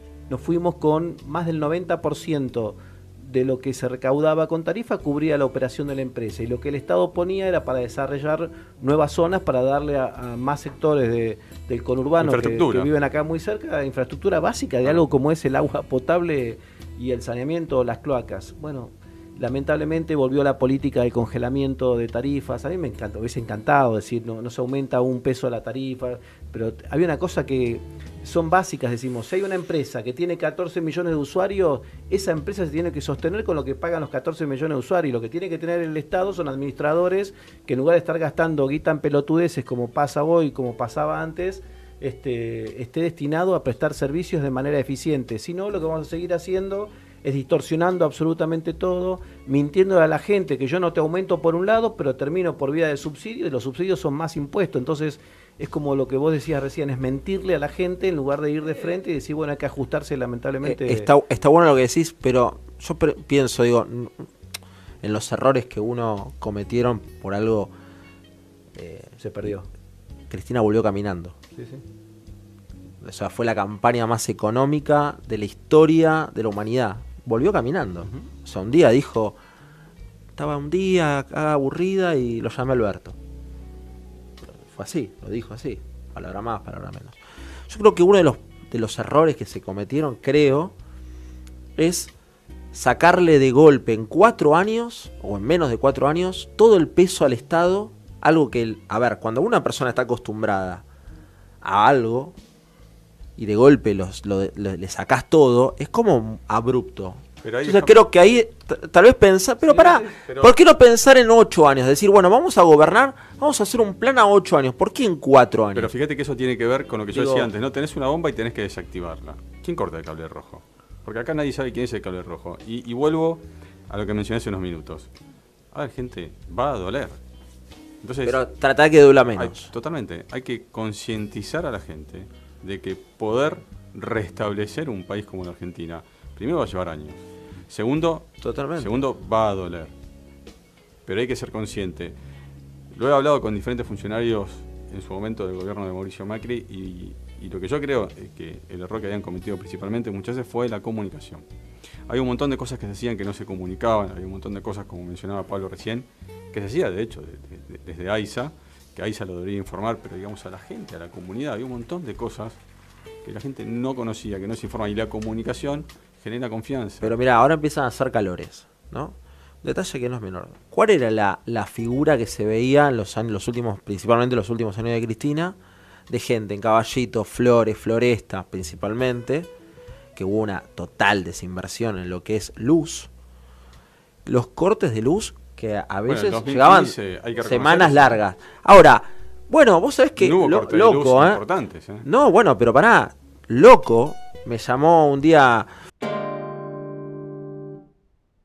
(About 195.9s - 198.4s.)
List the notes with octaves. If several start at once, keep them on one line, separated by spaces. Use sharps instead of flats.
D3 F3 G3 G#3 A#3 D4